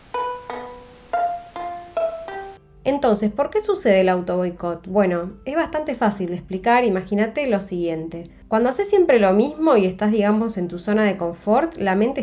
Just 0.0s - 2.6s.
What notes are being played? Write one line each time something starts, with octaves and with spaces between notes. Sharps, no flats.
B4
B3
F5
F4
E5
G4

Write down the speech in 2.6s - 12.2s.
Entonces, ¿por qué sucede el auto boicot? Bueno, es bastante fácil de explicar, imagínate lo siguiente. Cuando haces siempre lo mismo y estás, digamos, en tu zona de confort, la mente